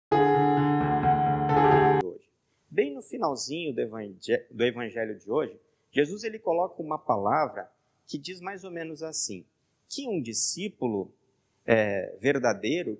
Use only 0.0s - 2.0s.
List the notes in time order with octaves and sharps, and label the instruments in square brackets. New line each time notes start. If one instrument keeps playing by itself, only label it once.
[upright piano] D3 G#4
D3
D3
D2
D2
D2
D3 A4
G#4
G4
D2 G#4